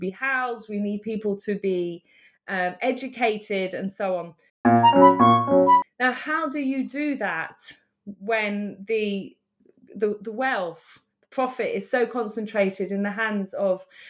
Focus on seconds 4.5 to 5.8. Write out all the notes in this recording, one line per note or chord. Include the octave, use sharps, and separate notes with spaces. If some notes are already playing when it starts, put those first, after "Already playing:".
A#2
A#5
F#3 C#4
B5
A#2 C#6
F#3 C#4
B5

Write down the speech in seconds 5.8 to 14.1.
Now, how do you do that when the the, the wealth profit is so concentrated in the hands of